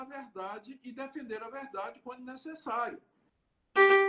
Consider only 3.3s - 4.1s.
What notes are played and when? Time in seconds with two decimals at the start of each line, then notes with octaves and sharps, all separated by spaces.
3.76 G4